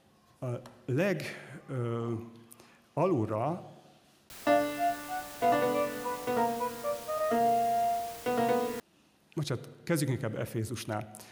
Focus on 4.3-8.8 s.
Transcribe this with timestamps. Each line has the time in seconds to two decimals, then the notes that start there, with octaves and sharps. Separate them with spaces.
4.47 D4 F5
4.79 F5
5.10 F#5
5.42 B3 F5
5.52 D4
5.62 B3
5.74 D5
6.05 B4
6.27 B3
6.37 A#3 A#4
6.60 B4
6.84 D5
7.08 D#5
7.19 D#5
7.31 A#3 F5
8.26 B3
8.37 A#3
8.49 B3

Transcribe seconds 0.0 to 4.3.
a leg ö, alulra,